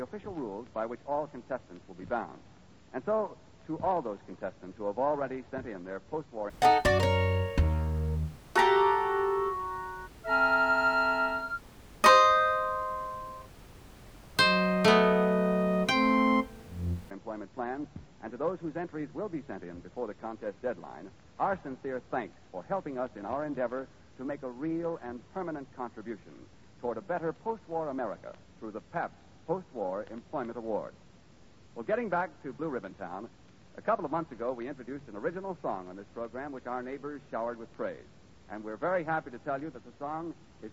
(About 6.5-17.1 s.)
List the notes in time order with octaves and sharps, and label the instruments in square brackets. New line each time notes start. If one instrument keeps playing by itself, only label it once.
[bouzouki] D#4 A4 F#5
[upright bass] F#2 [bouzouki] F#4 D5
[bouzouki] A#4 C#5
[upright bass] D#2
[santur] F#4 A#5 [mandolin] G4 A4
[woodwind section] C4 A4 E5 G#5 A#5 F6
[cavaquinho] C5 D#5
[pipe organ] F#3 D#5 [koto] C5
[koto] A3 B3
[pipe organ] A3 C4 C6 [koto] G5
[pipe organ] F2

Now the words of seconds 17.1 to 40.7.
employment plans, and to those whose entries will be sent in before the contest deadline, our sincere thanks for helping us in our endeavor to make a real and permanent contribution toward a better post-war America through the Pabst Post-War Employment Award. Well, getting back to Blue Ribbon Town, a couple of months ago we introduced an original song on this program which our neighbors showered with praise. And we're very happy to tell you that the song is